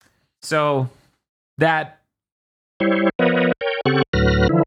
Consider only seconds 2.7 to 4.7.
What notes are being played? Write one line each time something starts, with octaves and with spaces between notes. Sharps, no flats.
G3 E4 C5 C#5
F3 B3 A#4 B4 C#5 D#5
A#4 C#5 G5
C#3 C4 G4 A4 F#5 C#6
D2 A2 F#3 B4 F6 A#6
D3 E3 F3 E4